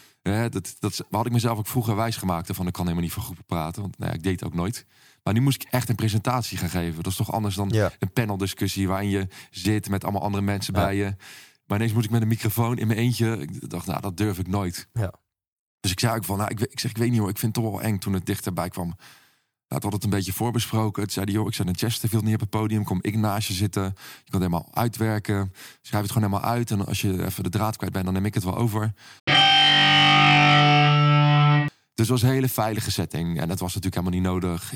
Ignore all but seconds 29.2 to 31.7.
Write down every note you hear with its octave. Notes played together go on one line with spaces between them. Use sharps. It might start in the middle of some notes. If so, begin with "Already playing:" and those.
D3 G5